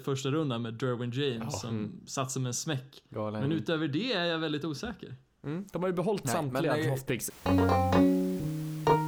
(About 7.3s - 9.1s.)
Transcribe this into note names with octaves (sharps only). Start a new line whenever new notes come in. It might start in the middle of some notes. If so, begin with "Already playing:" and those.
F#2 C#4
A#3
C4
F#3 C#4
D#3
D#3 A#4